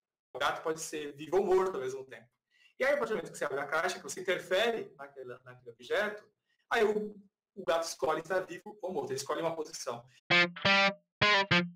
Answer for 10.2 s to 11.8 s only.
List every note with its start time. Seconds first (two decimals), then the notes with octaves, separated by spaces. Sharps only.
10.31 F3
10.65 G3
11.22 G#3
11.34 G3
11.52 F3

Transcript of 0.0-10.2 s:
O gato pode ser vivo ou morto ao mesmo tempo. E aí, a partir do momento que você abre a caixa, que você interfere naquele, naquele objeto, aí o, o gato escolhe estar vivo ou morto, ele escolhe uma posição.